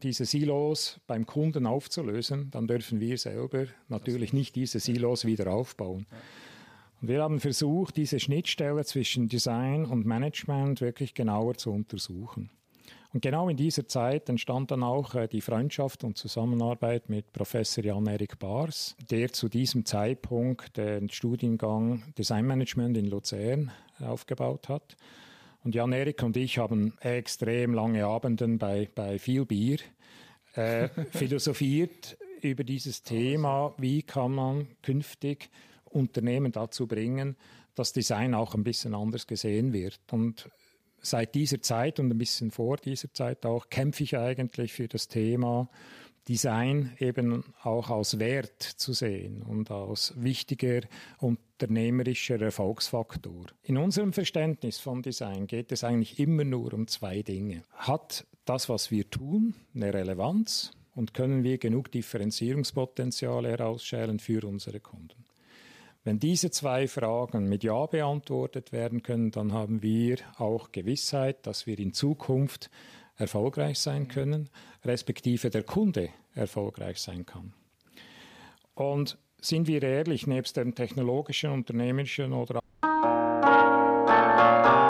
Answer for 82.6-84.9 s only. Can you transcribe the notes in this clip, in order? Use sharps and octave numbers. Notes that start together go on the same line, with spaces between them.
D#4
A#2
C#4 A#4
A#2 A3 A5
A#2 C#5 F5
C3 A#4 G#5 D6